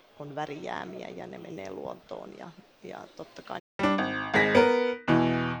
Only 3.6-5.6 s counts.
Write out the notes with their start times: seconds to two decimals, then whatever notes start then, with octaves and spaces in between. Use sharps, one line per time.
3.79 G3 D4
3.98 G#1
4.34 G#1 G#3 G#4 A#6 B6
4.55 B3 A#4
5.08 E2 B2 E3